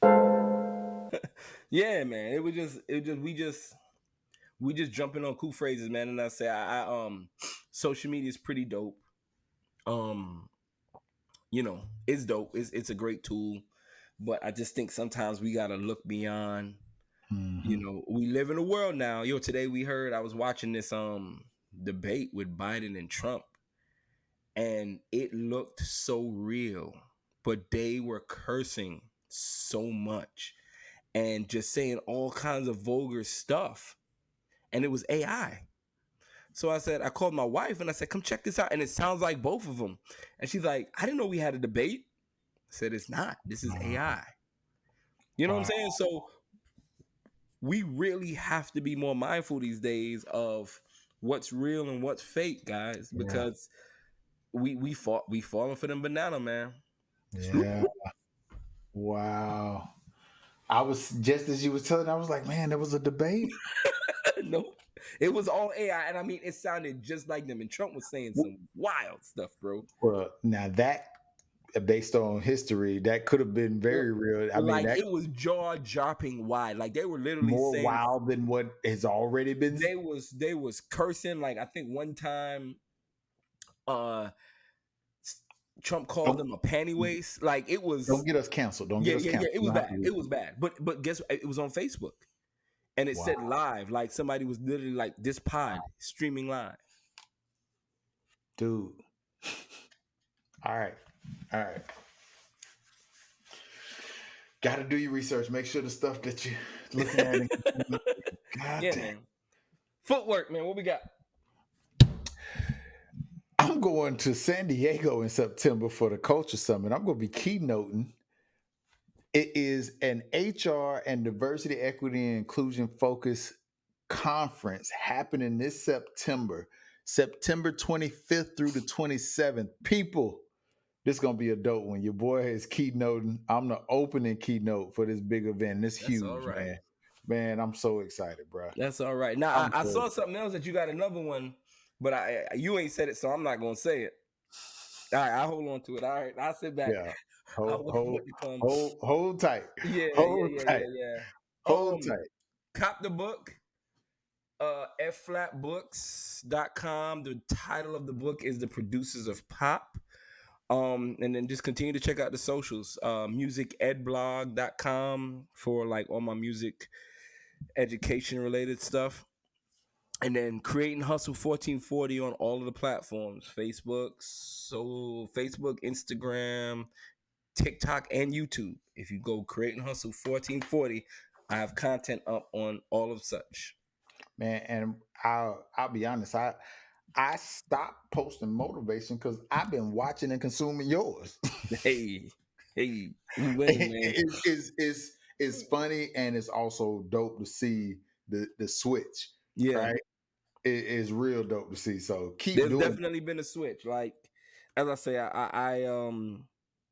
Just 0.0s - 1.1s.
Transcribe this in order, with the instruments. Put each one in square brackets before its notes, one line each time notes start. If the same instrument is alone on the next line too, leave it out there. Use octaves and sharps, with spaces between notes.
[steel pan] G#3 A4 B4 C5 F5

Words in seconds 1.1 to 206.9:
yeah, man. It was just it just we just we just jumping on cool phrases, man. And I say I, I um social media is pretty dope. Um, you know, it's dope. It's it's a great tool, but I just think sometimes we gotta look beyond. Mhm. You know, we live in a world now. Yo, today we heard I was watching this um debate with Biden and Trump, and it looked so real, but they were cursing so much and just saying all kinds of vulgar stuff. And it was AI. So I said, I called my wife and I said, come check this out. And it sounds like both of them. And she's like, I didn't know we had a debate. I said, it's not. This is AI. You know what I'm saying? So we really have to be more mindful these days of what's real and what's fake, guys, Yeah. because we we fought we falling for them banana, man. Yeah. Wow. I was just as you was telling, I was like, man, there was a debate. no, it was all AI, and I mean, it sounded just like them. And Trump was saying some wild stuff, bro. Well, now that based on history, that could have been very real. I mean, like that it was jaw dropping wide. Like they were literally more saying wild than what has already been. they was they was cursing. Like I think one time, uh, Trump called Don't- them a panty waist. Like it was. Don't get us canceled. Don't yeah, get us yeah, yeah. canceled. It was You don't have bad. It was bad. But but guess what? It was on Facebook, and it said live. Like somebody was literally like this pod streaming live. dude. All right, all right. Got to do your research. Make sure the stuff that you're looking at. and- God Yeah, damn. man. Footwork, man. What we got? I'm going to San Diego in September for the Culture Summit. I'm going to be keynoting. It is an HR and diversity, equity, and inclusion focus conference happening this September, September 25th through the 27th. People, this is going to be a dope one. Your boy is keynoting. I'm the opening keynote for this big event. This That's huge, right. man. Man, I'm so excited, bro. That's all right. Now I, I saw something else that you got another one, but I you ain't said it, so I'm not gonna say it. All right, I'll hold on to it. All right, I'll sit back. Yeah. Hold, hold, it to come. hold, hold tight. yeah, hold yeah, yeah, tight. yeah, yeah. Hold Um, tight. Cop the book. Uh fflatbooks.com. The title of the book is The Producers of Pop. Um, and then just continue to check out the socials. Uh musicedblog.com for like all my music education related stuff. And then creating hustle 1440 on all of the platforms, Facebook, so Facebook, Instagram, TikTok, and YouTube. If you go Create and hustle 1440, I have content up on all of such. man. And I'll I'll be honest, I I stopped posting motivation because I've been watching and consuming yours. Hey, hey, we winning, man. it's, it's it's it's funny and it's also dope to see the the switch. Yeah, Right? It is real dope to see. So keep there's doing. it. definitely been a switch. Like as I say, I, I, I um